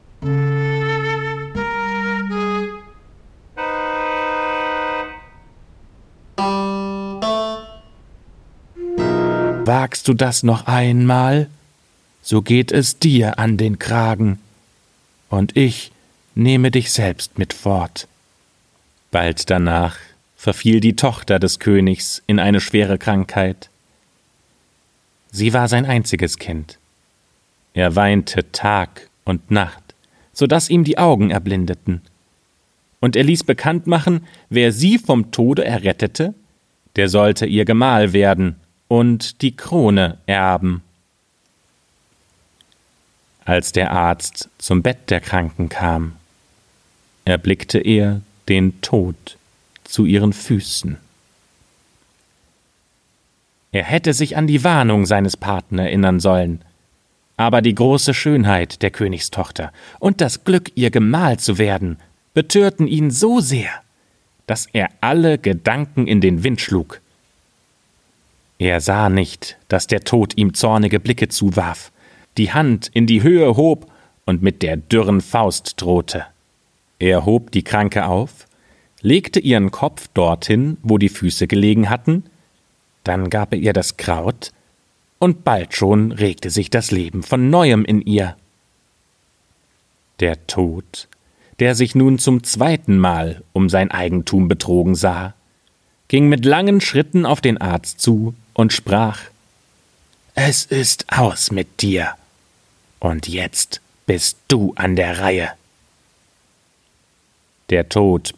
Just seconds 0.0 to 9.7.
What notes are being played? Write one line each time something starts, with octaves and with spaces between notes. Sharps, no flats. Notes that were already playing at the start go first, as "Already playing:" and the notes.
C#3 A4
G3 A#4
G#4
D#4 B4 C5 F#5
G3
A3
F4
B2 E3 F#3 D#4 G#4 A#4 E5